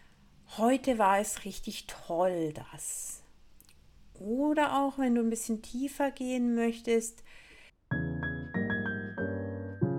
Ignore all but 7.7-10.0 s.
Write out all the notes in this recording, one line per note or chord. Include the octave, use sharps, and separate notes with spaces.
E1 E2 C#3 G#6
G#6
A#1 G#2 G3 A#3 A#6
G#6
G6
G2 G3 A#3 C#4 G6
C#3 F3